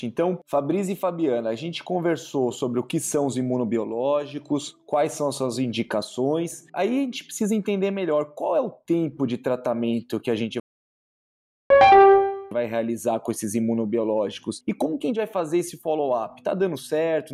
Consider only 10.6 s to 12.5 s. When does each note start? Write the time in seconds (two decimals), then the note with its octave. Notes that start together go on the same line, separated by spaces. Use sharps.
11.70 C#5
11.81 G5
11.92 G4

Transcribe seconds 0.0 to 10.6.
Então, Fabrício e Fabiana, a gente conversou sobre o que são os imunobiológicos, quais são as suas indicações. Aí a gente precisa entender melhor qual é o tempo de tratamento que a gente